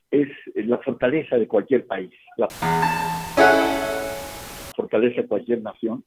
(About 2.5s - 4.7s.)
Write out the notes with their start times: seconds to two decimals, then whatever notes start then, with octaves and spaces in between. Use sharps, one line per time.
2.62 E2
2.82 A5
3.37 C#4 E4 A4 F#5